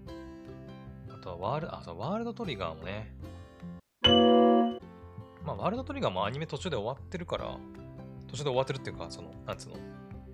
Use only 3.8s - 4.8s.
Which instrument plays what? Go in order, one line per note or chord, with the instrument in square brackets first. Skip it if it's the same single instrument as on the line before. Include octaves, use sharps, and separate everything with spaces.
[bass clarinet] A#3 [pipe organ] E4 F#4 C#5 [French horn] B4 [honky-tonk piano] F#7